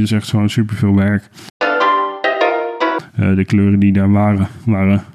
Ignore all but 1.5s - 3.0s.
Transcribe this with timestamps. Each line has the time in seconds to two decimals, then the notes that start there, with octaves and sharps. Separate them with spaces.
1.61 B3 D4 A4 F5
1.80 G3 D4 G4 C6
2.24 G4 D#5 E5
2.41 F4 A#4 D#5
2.80 C#4 E4 F#4 B4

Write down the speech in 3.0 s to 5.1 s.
Uh, de kleuren die daar waren, waren